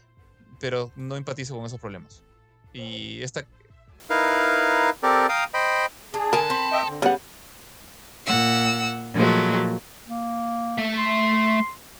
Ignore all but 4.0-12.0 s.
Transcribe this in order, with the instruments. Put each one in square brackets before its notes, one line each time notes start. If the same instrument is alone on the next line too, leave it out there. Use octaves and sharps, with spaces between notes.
[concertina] D#4 E4 A#4 B4 F5
C4 G4 A4 A#4 D5
F5 G5 A#5 D#6
C5 D#5 G5 B5
[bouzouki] D4 [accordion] G#4
[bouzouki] D3 G#5 [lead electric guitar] A4 [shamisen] A#4
[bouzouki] C4 [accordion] B5
[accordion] D#5 E5 G5
D3
[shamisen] C#3 F#5 [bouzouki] G3 B3
[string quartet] A#2 F#5 E6
A#2 F3 F#3 G#3 A3
[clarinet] A#3
[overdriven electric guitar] A3 E5
[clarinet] C6